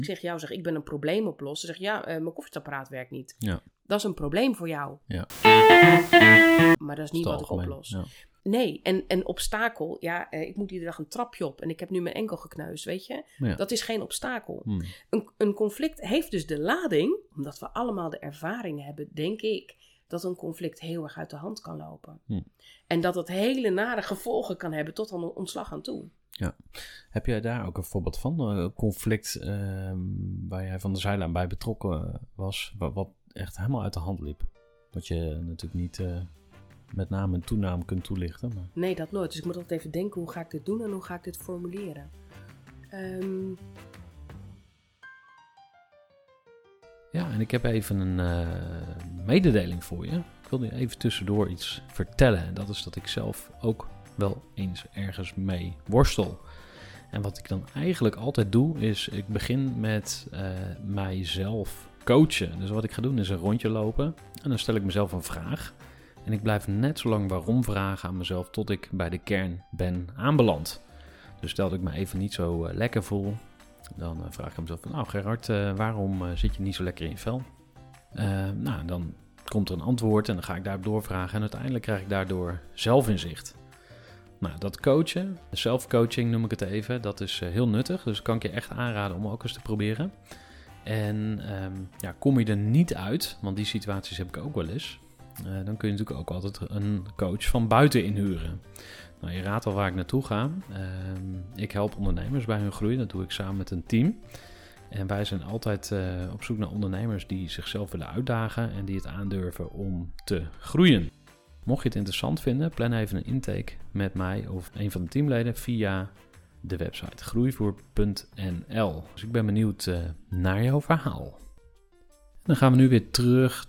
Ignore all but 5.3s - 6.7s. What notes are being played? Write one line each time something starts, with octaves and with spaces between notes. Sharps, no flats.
A2 A4
F4
E3
F4
A2 E4
E3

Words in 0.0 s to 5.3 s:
mhm. zeg jou, zeg ik ben een probleem oplossen, zeg ja, uh, mijn koffiezetapparaat werkt niet. Ja. Dat is een probleem voor jou, ja.